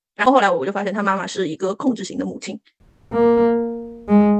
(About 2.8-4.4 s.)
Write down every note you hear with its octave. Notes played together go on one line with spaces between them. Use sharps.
A#3
G#3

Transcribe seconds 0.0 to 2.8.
然后后来我就发现他妈妈是一个控制型的母亲，